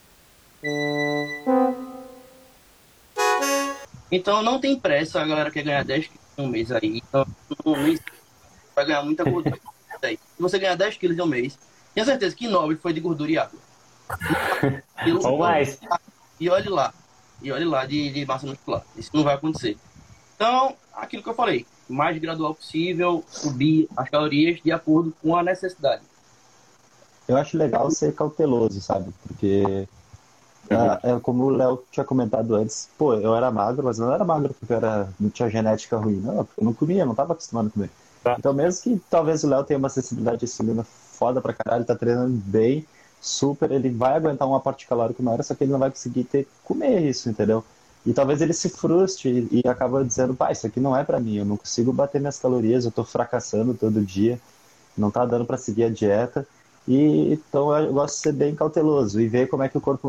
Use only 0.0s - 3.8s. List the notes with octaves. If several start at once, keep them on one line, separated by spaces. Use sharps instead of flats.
D3 B6
B3 C4
F#4 G#4 B4
C#4 C#5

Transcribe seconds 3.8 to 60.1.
Então não tem pressa, a galera quer ganhar 10 quilos em um mês aí, então não, não vai ganhar muita gordura. Se você ganhar 10 quilos em um mês, tenha certeza que 9 foi de gordura e água. Ou mais. E olhe lá. E olhe lá de, de massa muscular. Isso não vai acontecer. Então, aquilo que eu falei, mais gradual possível, subir as calorias de acordo com a necessidade. Eu acho legal ser cauteloso, sabe? Porque, ah, é, como o Léo tinha comentado antes, pô, eu era magro, mas não era magro porque eu era, não tinha genética ruim, não, eu não comia, não estava acostumado a comer. Tá. Então, mesmo que talvez o Léo tenha uma sensibilidade de insulina foda pra caralho, tá treinando bem, super, ele vai aguentar um aporte calórico maior, só que ele não vai conseguir ter, comer isso, entendeu? E talvez ele se frustre e, e acaba dizendo, pá, isso aqui não é para mim, eu não consigo bater minhas calorias, eu tô fracassando todo dia, não tá dando para seguir a dieta. E então eu gosto de ser bem cauteloso e ver como é que o corpo